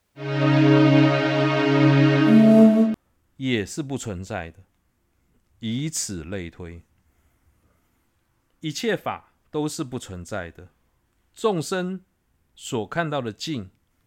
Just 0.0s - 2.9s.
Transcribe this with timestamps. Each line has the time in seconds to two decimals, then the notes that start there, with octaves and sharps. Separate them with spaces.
0.14 C#3 D#4
2.26 A3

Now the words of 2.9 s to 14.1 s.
也是不存在的。以此类推，一切法都是不存在的，众生所看到的境，